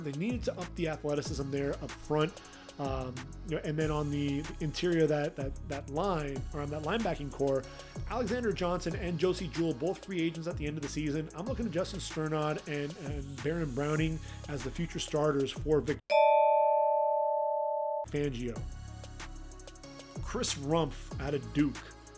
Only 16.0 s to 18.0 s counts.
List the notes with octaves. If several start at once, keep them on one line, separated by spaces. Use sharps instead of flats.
D5 D#5 A5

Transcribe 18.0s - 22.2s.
Fangio. Chris Rumph out of Duke